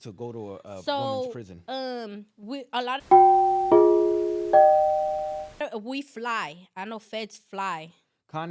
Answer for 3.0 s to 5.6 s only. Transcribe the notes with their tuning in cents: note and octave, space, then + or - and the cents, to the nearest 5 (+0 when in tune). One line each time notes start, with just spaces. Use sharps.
F#4 -30 G5 -15
F4 +0 G#4 +0 D#5 +30
D#5 -35 G5 -25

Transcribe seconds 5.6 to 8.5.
of we fly. I know feds fly. Con